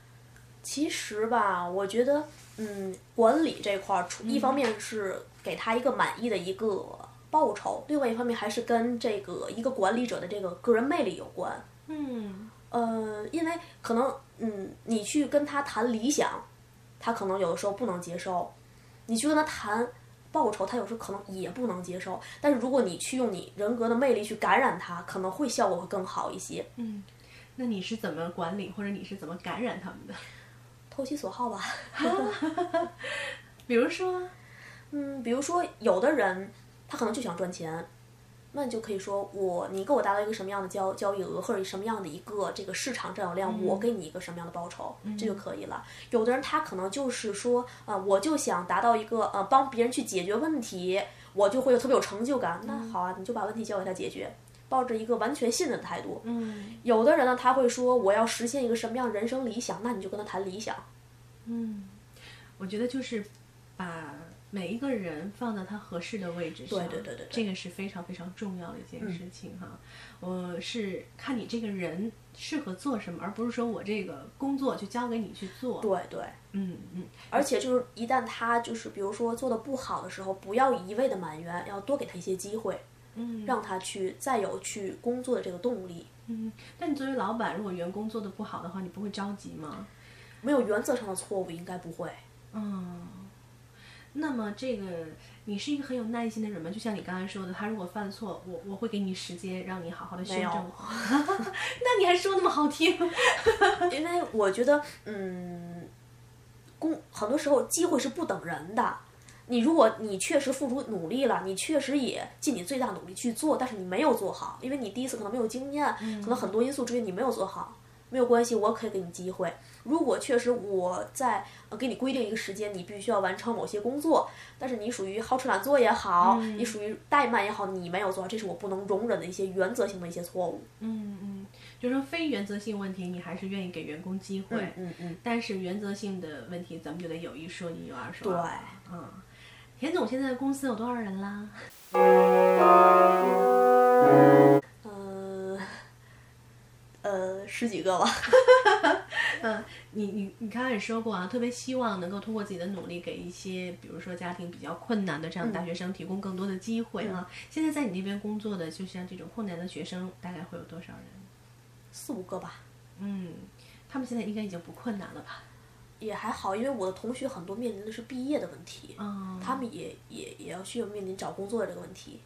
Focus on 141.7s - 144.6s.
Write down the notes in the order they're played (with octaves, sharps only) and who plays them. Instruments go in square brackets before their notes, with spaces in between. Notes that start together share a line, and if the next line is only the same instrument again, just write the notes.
[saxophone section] F#3 [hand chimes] B4 G#5 D6
[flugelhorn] F4 [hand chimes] A4 D#5 D#6
[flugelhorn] B3 [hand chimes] G4
[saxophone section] C#3 [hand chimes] D4 D#4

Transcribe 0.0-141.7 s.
其实吧，我觉得，嗯，管理这块儿，一方面是给他一个满意的一个报酬，另外一方面还是跟这个一个管理者的这个个人魅力有关。嗯呃，因为可能，嗯，你去跟他谈理想，他可能有的时候不能接受；你去跟他谈报酬，他有时候可能也不能接受。但是如果你去用你人格的魅力去感染他，可能会效果会更好一些。嗯，那你是怎么管理，或者你是怎么感染他们的？投其所好吧。比如说，嗯，比如说有的人他可能就想赚钱，那你就可以说我你给我达到一个什么样的交交易额，或者什么样的一个这个市场占有量，我给你一个什么样的报酬，这就可以了。有的人他可能就是说，呃，我就想达到一个呃帮别人去解决问题，我就会有特别有成就感。那好啊，你就把问题交给他解决。抱着一个完全信任的态度，嗯有的人呢，他会说我要实现一个什么样的人生理想，那你就跟他谈理想。嗯，我觉得就是把每一个人放在他合适的位置上，对对对这个是非常非常重要的一件事情哈。我是看你这个人适合做什么，而不是说我这个工作就交给你去做。对对，嗯嗯，而且就是一旦他就是比如说做的不好的时候，不要一味的埋怨，要多给他一些机会。嗯让他去再有去工作的这个动力。嗯，但你作为老板，如果员工做的不好的话，你不会着急吗？没有原则上的错误，应该不会。嗯，那么这个你是一个很有耐心的人吗？就像你刚才说的，他如果犯错，我我会给你时间让你好好的修正。那你还说那么好听？因为我觉得，嗯，工很多时候机会是不等人的。你如果你确实付出努力了，你确实也尽你最大努力去做，但是你没有做好，因为你第一次可能没有经验，可能很多因素之一你没有做好，没有关系，我可以给你机会。如果确实我在呃给你规定一个时间，你必须要完成某些工作，但是你属于好吃懒做也好，你属于怠慢也好，你没有做好，这是我不能容忍的一些原则性的一些错误。嗯嗯，就是说非原则性问题，你还是愿意给员工机会。嗯嗯，但是原则性的问题，咱们就得有一说一，有二说二对。嗯，田总现在公司有多少人啦？